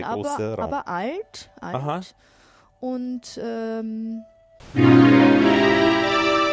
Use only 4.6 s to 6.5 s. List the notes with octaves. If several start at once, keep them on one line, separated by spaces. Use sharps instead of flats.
G#2 B2 C#4 D#4 F4
E4 G4 A#5
D5 D6 E6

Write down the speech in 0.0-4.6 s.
nein, aber, großer Raum. aber alt, alt Aha. und ähm,